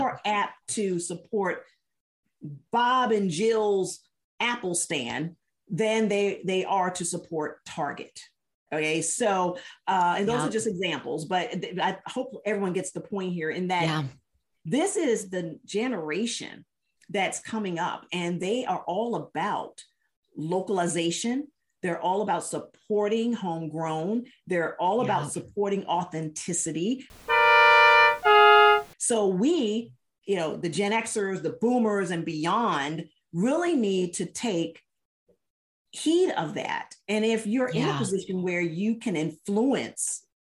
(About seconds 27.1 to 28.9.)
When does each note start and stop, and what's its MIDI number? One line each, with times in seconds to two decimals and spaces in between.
27.30 28.12 70
27.30 28.12 71
27.30 28.12 74
28.25 28.76 68
28.25 28.76 77